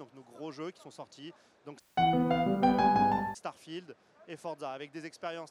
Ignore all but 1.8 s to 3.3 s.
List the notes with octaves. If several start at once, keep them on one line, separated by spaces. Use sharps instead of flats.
E3 F#5
B3
B3 F5
G3
B3 G5
G3 G#5
G#2 G#5
A5